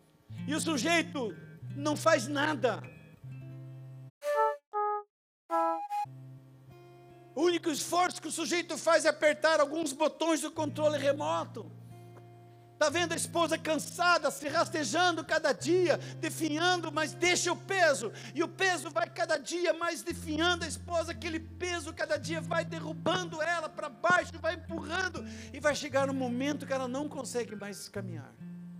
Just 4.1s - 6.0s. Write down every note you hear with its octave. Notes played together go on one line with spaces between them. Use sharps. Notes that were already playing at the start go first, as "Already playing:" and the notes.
D5
A4
G#4
E4 G#5
G#5